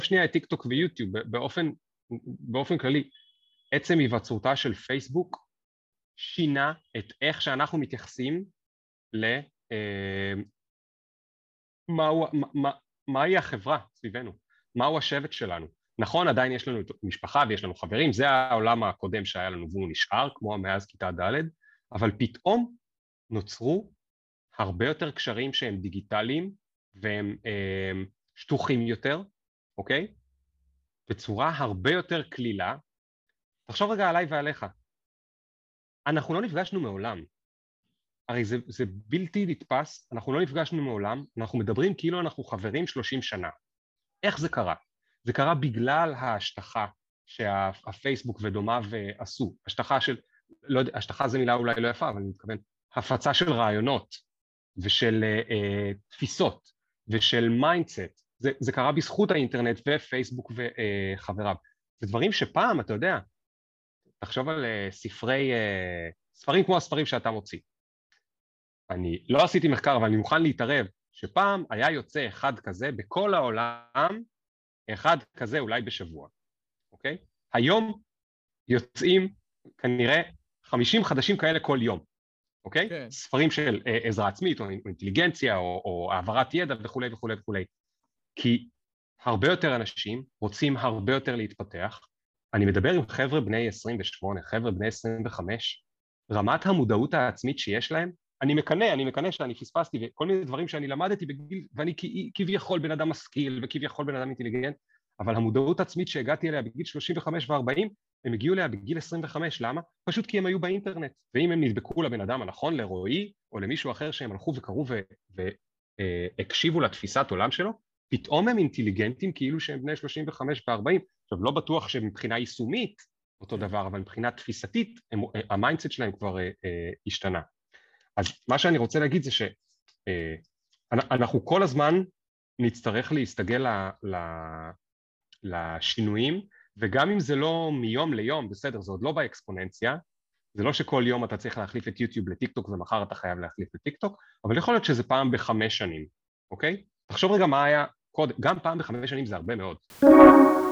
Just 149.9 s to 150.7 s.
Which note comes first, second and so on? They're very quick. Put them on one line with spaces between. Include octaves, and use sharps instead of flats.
C#4 D#4 F#4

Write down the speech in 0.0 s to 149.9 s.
שנייה את טיק טוק ויוטיוב, באופן, באופן כללי, עצם היווצרותה של פייסבוק שינה את איך שאנחנו מתייחסים ל... אה, מהו, מה, מהי החברה סביבנו, מהו השבט שלנו. נכון, עדיין יש לנו משפחה ויש לנו חברים, זה העולם הקודם שהיה לנו והוא נשאר, כמו מאז כיתה ד', אבל פתאום נוצרו הרבה יותר קשרים שהם דיגיטליים והם אה, שטוחים יותר, אוקיי? בצורה הרבה יותר קלילה. תחשוב רגע עליי ועליך. אנחנו לא נפגשנו מעולם. הרי זה, זה בלתי נתפס, אנחנו לא נפגשנו מעולם, אנחנו מדברים כאילו אנחנו חברים 30 שנה. איך זה קרה? זה קרה בגלל ההשטחה שהפייסבוק ודומיו אה, עשו. השטחה של, לא יודע, השטחה זו מילה אולי לא יפה, אבל אני מתכוון, הפצה של רעיונות ושל uh, uh, תפיסות ושל mindset. זה, זה קרה בזכות האינטרנט ופייסבוק וחבריו. זה דברים שפעם, אתה יודע, תחשוב על uh, ספרי, uh, ספרים כמו הספרים שאתה מוציא. אני לא עשיתי מחקר, אבל אני מוכן להתערב שפעם היה יוצא אחד כזה בכל העולם, אחד כזה אולי בשבוע, אוקיי? היום יוצאים כנראה 50 חדשים כאלה כל יום, אוקיי? כן. ספרים של אה, עזרה עצמית או אינטליגנציה או, או העברת ידע וכולי וכולי וכולי. כי הרבה יותר אנשים רוצים הרבה יותר להתפתח. אני מדבר עם חבר'ה בני 28, חבר'ה בני 25, רמת המודעות העצמית שיש להם אני מקנא, אני מקנא שאני פספסתי וכל מיני דברים שאני למדתי בגיל, ואני כביכול בן אדם משכיל וכביכול בן אדם אינטליגנט, אבל המודעות העצמית שהגעתי אליה בגיל 35 ו-40, הם הגיעו אליה בגיל 25, למה? פשוט כי הם היו באינטרנט, ואם הם נדבקו לבן אדם הנכון, לרועי, או למישהו אחר שהם הלכו וקראו והקשיבו אה, לתפיסת עולם שלו, פתאום הם אינטליגנטים כאילו שהם בני 35 ו-40. עכשיו, לא בטוח שמבחינה יישומית אותו דבר, אבל מבחינה תפיסתית, ה mindset שלהם כבר אה, אה, השתנה. אז מה שאני רוצה להגיד זה שאנחנו אה, כל הזמן נצטרך להסתגל לשינויים, וגם אם זה לא מיום ליום, בסדר, זה עוד לא באקספוננציה, זה לא שכל יום אתה צריך להחליף את יוטיוב לטיק טוק ומחר אתה חייב להחליף לטיק טוק, אבל יכול להיות שזה פעם בחמש שנים, אוקיי? תחשוב רגע מה היה קודם, גם פעם בחמש שנים זה הרבה מאוד.